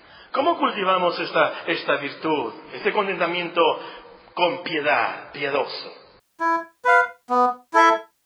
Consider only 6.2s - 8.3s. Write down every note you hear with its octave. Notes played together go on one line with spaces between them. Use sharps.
E4
B4 F5
B3
E4 A4 E5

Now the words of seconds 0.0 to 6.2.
¿Cómo cultivamos esta, esta virtud, este contentamiento con piedad, piadoso?